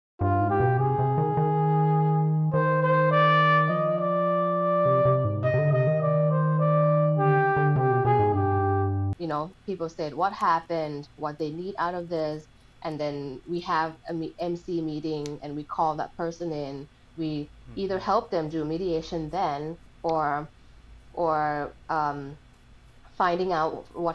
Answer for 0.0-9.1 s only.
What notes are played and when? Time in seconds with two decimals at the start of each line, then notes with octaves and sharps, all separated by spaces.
0.21 G2 F4
0.40 G#2
0.50 G4
0.60 B2
0.79 C3 G#4
0.99 C3
1.18 D#3
1.37 D#3
2.53 D#3 C5
2.83 C5
3.11 D5
3.69 F3 D#5
3.99 D5
4.85 C3
5.05 C3
5.25 G#2
5.44 C3 D#5
5.54 C3
5.58 D3
5.73 C3 D#5
5.87 D#3
6.02 D5
6.31 C5
6.60 D5
7.18 D3 G4
7.56 D3
7.76 C3 G4
7.90 B2
8.05 B2 G#4
8.19 G#2
8.34 G2 G4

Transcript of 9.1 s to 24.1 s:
you know people said what happened what they need out of this and then we have a mc meeting and we call that person in we mm-hmm. either help them do mediation then or or um, finding out what